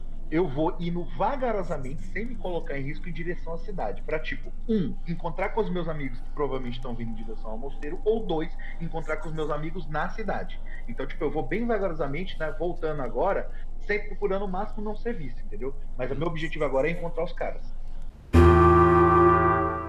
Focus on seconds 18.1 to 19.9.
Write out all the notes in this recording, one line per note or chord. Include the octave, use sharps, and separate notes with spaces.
E2 A2 F4 G4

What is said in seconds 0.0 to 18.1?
Eu vou indo vagarosamente, sem me colocar em risco, em direção à cidade. Pra, tipo, um, encontrar com os meus amigos que provavelmente estão vindo em direção ao mosteiro, ou dois, encontrar com os meus amigos na cidade. Então, tipo, eu vou bem vagarosamente, né, voltando agora, sempre procurando o máximo não ser visto, entendeu? Mas o meu objetivo agora é encontrar os caras.